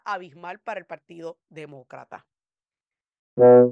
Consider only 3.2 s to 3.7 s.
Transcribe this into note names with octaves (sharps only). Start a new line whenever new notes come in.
B2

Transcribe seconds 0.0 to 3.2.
abismal para el Partido Demócrata.